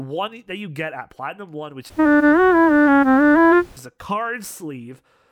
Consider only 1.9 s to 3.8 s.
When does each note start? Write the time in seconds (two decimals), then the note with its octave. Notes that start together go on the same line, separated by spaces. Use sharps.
1.99 D#4
2.06 D4
2.22 D4
2.38 F#4
2.54 E4
2.71 D4
2.87 C#4
3.04 C4
3.20 D4
3.36 E4
3.52 F4